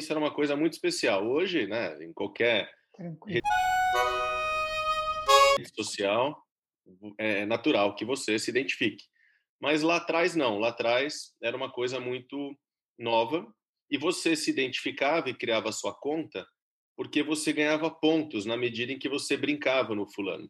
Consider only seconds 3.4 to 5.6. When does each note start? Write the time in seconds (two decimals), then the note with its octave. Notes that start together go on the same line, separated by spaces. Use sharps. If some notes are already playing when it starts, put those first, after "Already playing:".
3.45 G#5
3.50 F#5
3.94 F#4 B4 D#5
5.28 G#4 C#5